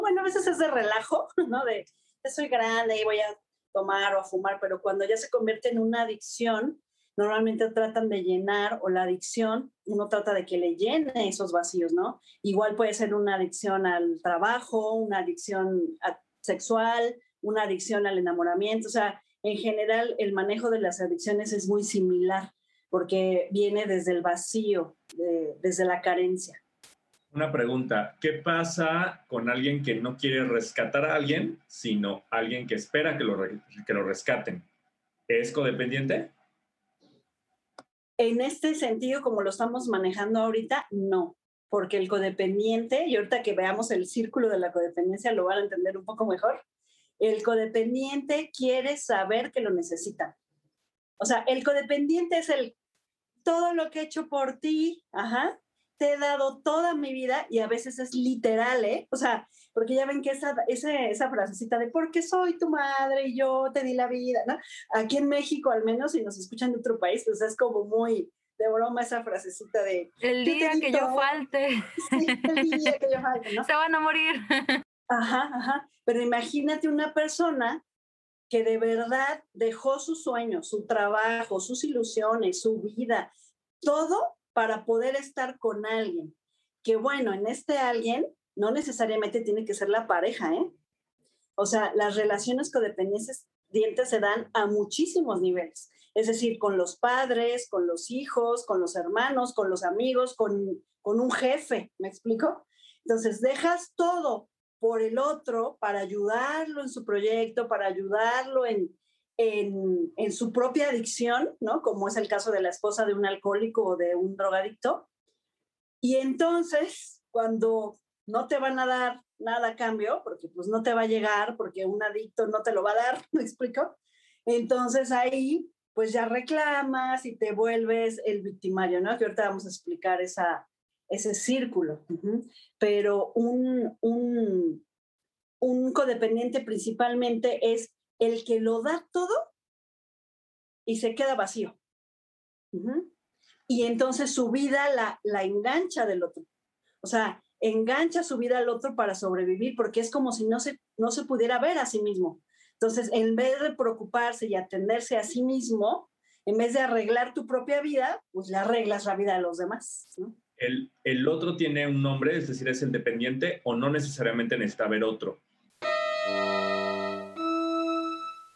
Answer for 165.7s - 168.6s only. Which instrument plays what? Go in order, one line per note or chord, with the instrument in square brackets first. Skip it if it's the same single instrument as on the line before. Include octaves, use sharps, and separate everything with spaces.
[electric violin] D#5 E5
[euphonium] G2
[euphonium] E4 [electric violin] E6